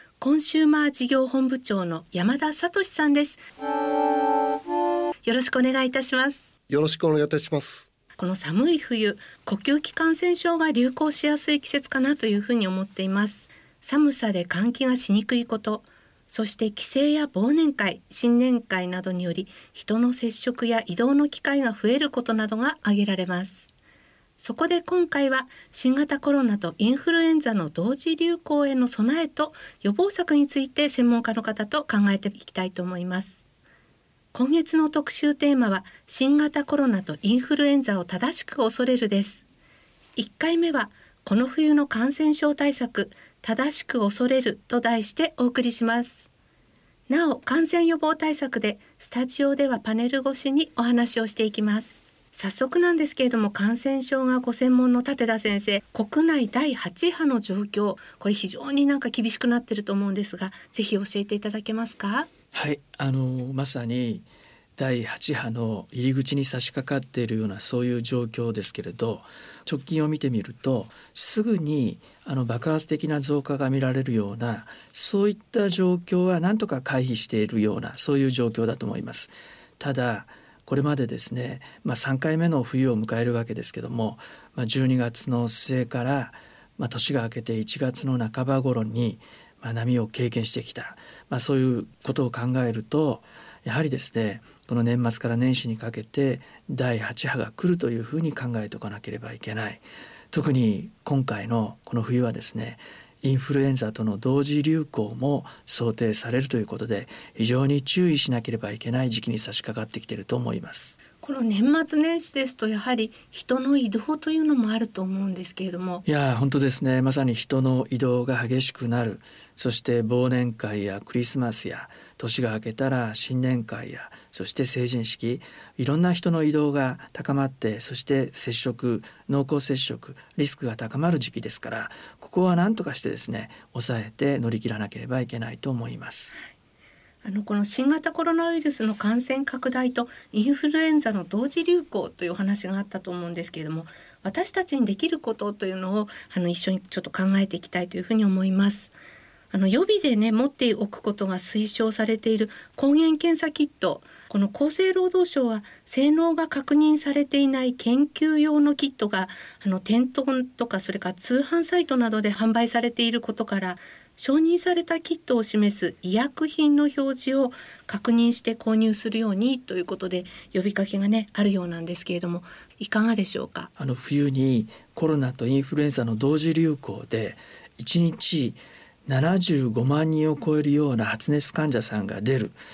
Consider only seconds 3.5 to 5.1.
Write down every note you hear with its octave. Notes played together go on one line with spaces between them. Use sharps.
C#4 D4 A4 G5
D4 F4